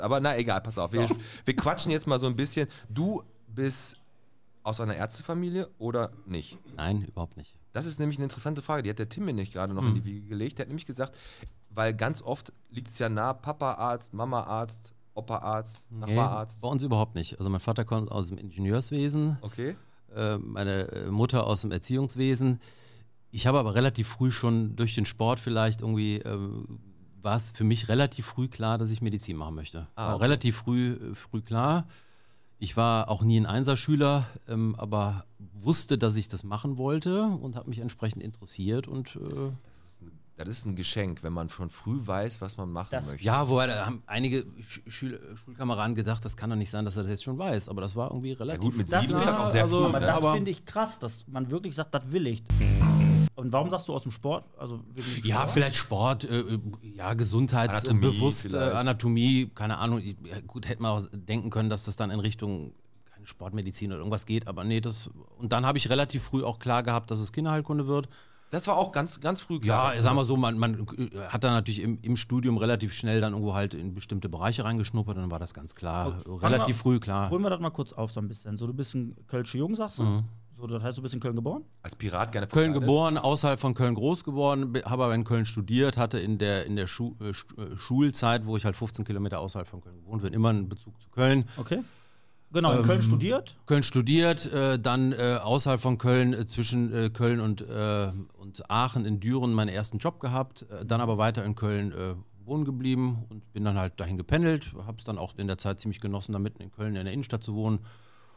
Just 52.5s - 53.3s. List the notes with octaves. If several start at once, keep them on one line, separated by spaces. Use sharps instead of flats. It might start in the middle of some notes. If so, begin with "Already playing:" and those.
Already playing: G#1
G2
G#1
G2